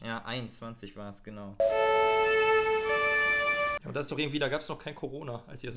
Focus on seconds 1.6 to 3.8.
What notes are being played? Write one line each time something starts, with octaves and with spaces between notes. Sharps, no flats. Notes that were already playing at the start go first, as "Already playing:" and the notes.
Already playing: C#5 E5
A4
D5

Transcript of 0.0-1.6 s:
Ja, 21 war es, genau.